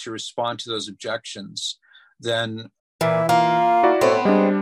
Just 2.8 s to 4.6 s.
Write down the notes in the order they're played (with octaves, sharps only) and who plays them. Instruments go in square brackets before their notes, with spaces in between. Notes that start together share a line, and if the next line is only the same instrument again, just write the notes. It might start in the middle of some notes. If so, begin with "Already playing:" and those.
[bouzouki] A#2 [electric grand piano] E3 [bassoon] E4
[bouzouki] A#3 [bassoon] F4
[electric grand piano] E4 F#4 D5
[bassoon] A2 [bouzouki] B3 C4
[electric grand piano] G3 D4 [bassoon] G#3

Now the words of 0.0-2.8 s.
to respond to those objections, then